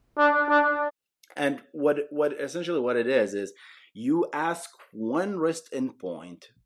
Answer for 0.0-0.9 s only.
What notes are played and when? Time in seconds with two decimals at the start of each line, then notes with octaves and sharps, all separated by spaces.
0.18 D4
0.49 D4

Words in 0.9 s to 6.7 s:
And what what essentially what it is is you ask one rest endpoint